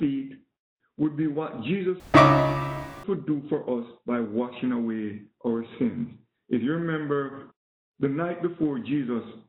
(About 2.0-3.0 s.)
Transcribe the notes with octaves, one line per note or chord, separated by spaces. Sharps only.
C#2 D#4 D#5 E5 C#6 D6